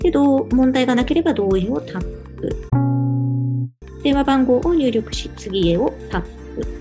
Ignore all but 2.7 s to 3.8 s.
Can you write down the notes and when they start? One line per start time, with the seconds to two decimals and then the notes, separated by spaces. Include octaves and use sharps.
2.72 B2 C#4